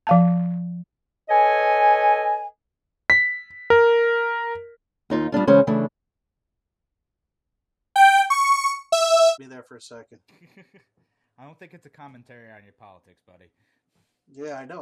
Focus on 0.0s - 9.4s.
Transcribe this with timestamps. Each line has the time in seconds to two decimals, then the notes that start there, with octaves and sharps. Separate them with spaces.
0.07 F3 F5 A5
1.30 A4 B4 C#5 D#5 G#5
3.10 B6
3.70 A#4
5.10 D#2 D#4 F4
5.32 G3 B3 D4 F4
5.47 C#3 E3 G#3 C#4 C5
5.67 C#3 E3 A3 D4
7.96 G5
8.30 C#6
8.92 E5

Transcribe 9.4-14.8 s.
me there for a second. I don't think it's a commentary on your politics, buddy. Yeah, I know.